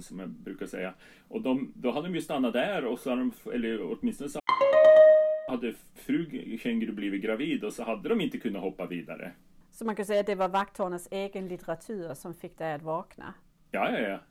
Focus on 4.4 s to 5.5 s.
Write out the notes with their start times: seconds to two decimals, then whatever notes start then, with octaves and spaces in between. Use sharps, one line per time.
4.49 C6
4.61 C#5
4.73 D#5
4.85 D#5
4.96 D#5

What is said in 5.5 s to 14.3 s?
hade fru känguru blivit gravid, och så hade de inte kunnat hoppa vidare. Så man kan säga att det var vakthårnas egen litteratur som fick dig att vakna. Ja, ja, ja.